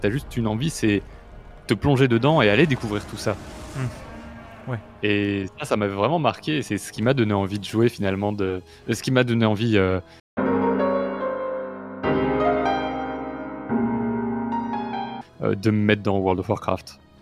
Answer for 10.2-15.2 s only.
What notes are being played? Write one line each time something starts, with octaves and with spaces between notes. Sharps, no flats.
G1 G2 G3 C4 C5
A#4
G#4
A#4
C#5
C5
C#2 C3 D#3 G#3 C4 G4
G#4
D#5
F5
G5
C2 A#2 G#3
A#5
G#5
G5